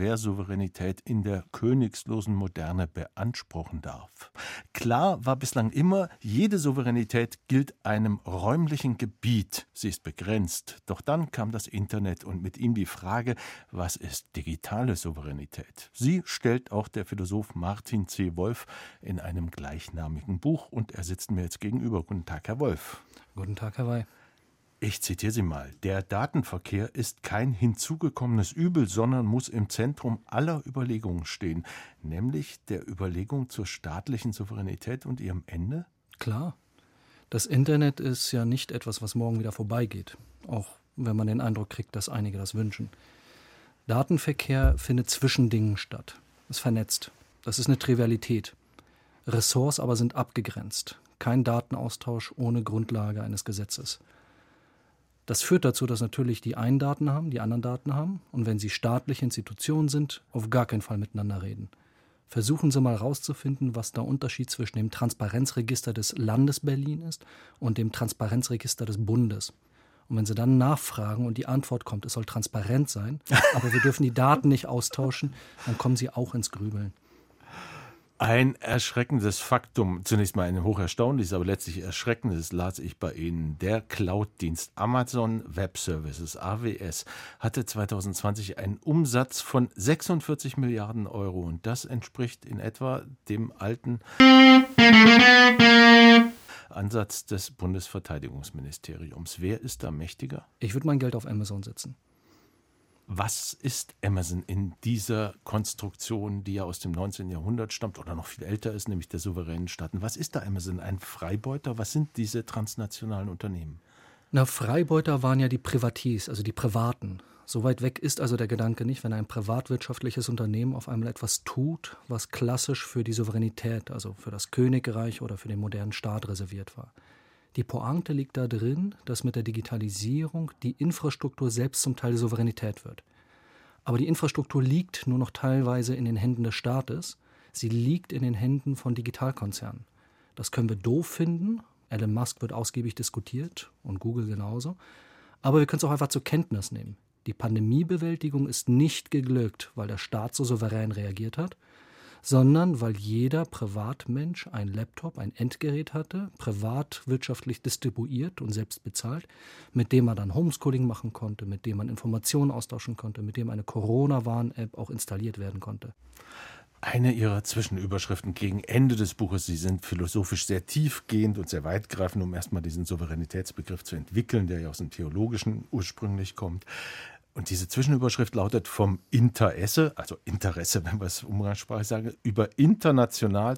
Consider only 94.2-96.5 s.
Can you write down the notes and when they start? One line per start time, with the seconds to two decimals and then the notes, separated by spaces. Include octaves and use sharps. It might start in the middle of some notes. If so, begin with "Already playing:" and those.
Already playing: C4
94.79 A#3
94.93 A3
95.06 A#3
95.19 B3
95.60 A#3